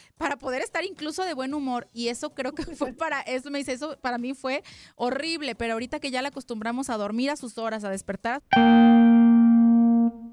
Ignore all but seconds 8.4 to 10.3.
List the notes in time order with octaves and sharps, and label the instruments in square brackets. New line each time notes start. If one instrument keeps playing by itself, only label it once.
[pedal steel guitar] A#3 G5